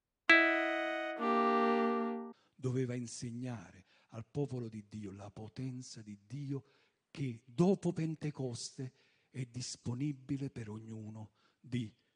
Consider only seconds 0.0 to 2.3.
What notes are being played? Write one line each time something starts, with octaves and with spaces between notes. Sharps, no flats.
E4 D#5 F#5
A#3 D4 G4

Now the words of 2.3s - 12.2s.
doveva insegnare al popolo di Dio la potenza di Dio che dopo Pentecoste è disponibile per ognuno di